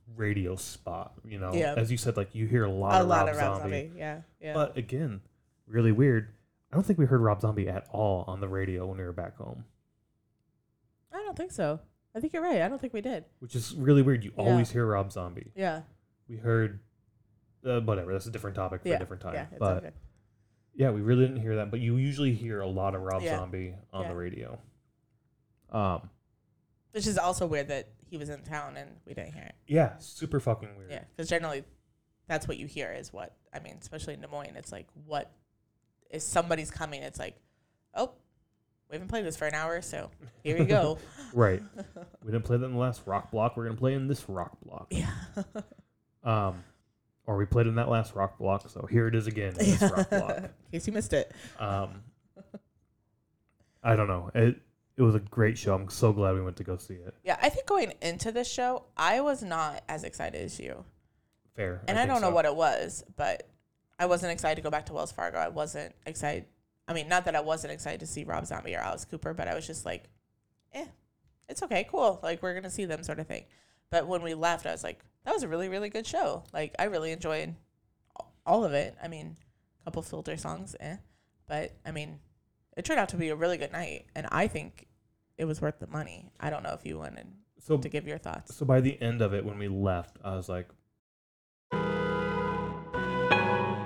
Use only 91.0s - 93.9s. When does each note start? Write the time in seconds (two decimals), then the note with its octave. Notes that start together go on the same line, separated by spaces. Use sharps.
91.73 D1 E3 G3 G#4 A#4 B4
92.94 C2 C3 F#3 B4
93.31 C2 G#2 F#3 G#5